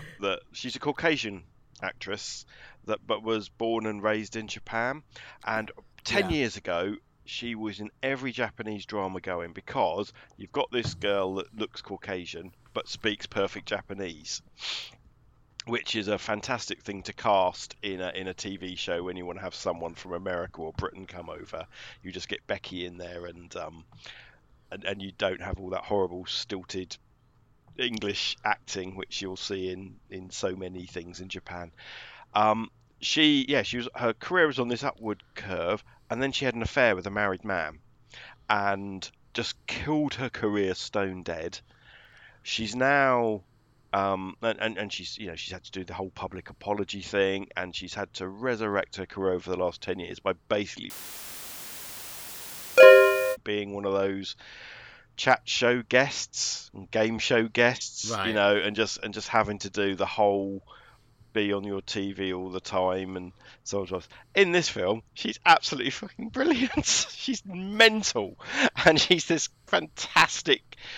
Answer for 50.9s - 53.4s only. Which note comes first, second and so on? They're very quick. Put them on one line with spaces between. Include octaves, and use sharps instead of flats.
C5 D#5 G4